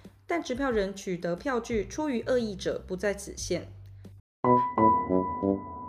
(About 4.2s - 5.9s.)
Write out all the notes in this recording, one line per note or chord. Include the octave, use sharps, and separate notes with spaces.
B2 B5
A2 B5
F#2
G2